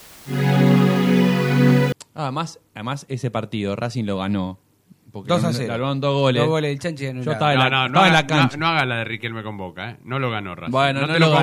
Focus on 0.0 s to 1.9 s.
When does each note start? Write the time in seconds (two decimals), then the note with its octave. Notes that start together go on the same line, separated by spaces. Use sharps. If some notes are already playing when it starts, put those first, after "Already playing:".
0.25 C#3 F#3 B3 G#4
1.00 B4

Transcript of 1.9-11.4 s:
Además, además ese partido Racing lo ganó. Porque 2 a le 0. ganaron dos goles. Dos goles del Chanchi Yo estaba en la, no, no, estaba en haga, la cancha. no- no haga la de Riquelme con Boca, ¿eh? No lo ganó Racing. Bueno, no, no te lo lo, ganó.